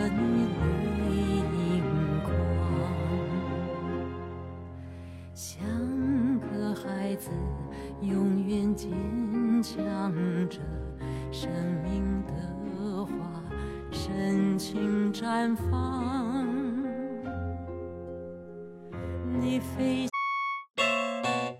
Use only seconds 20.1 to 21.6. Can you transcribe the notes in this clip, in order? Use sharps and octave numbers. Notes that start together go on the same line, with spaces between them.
C#6
A#3 C5 C#5 E5 A5 C#6
B2 F#4 A5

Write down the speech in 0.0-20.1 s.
你泪盈眶，像个孩子。永远坚强着，生命的花深情绽放。